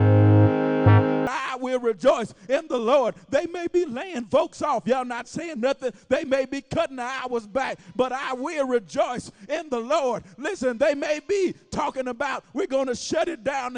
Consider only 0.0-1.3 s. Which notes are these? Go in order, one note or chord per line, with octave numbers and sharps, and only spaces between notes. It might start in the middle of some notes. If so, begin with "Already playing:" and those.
Already playing: G#2 D#3 G#3 C4
G#2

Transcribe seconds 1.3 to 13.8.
I will rejoice in the Lord. They may be laying folks off. Y'all not saying nothing. They may be cutting the hours back, but I will rejoice in the Lord. Listen, they may be talking about we're going to shut it down